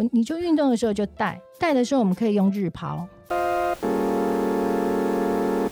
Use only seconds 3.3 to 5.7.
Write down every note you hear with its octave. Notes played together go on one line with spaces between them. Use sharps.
F4 C5 D#5 F5
G3 A#3 C#4 F4 G#4 A4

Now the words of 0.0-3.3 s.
我你就运动的时候就戴，戴的时候我们可以用日抛。